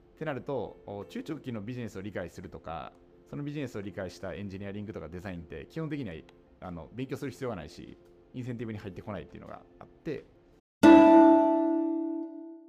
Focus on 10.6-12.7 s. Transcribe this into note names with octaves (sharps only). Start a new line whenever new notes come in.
D4 E4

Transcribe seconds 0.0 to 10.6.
てなると中長期のビジネスを理解するとかそのビジネスを理解したエンジニアリングとかデザインって基本的にはあの勉強する必要がないしインセンティブに入ってこないっていうのがあって